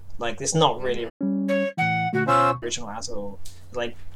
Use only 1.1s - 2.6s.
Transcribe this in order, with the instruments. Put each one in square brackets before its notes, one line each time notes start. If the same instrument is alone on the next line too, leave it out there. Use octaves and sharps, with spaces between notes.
[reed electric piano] G3 C#4
[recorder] C#5
[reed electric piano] A2 E3 [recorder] F#5
[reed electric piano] A#2 D3 A3 [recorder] F#4
[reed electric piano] D2 B2 C#6 [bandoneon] C#4 F4 C5 [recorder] E6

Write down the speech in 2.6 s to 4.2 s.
original at all. Like